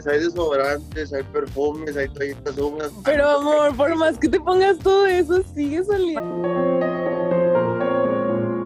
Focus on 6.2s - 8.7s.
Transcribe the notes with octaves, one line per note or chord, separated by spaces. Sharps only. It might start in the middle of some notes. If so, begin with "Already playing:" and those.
Already playing: F3 D#5
F3
C#5
C4
C4 D#5
F3 C#5
F3 C5
A#2 A#4
C4 C#5
G#3 C#5
A#2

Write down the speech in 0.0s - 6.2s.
Hay desodorantes, hay perfumes, hay toallitas húmedas. Pero amor, por más que te pongas todo eso, sigues oliendo.